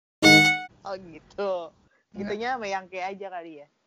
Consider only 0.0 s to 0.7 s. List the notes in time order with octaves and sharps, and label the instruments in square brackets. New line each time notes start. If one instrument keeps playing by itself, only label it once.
[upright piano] D#3 G#3 D#4 [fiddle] F#5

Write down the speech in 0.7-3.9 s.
Oh gitu. Gitunya kayak aja kali ya.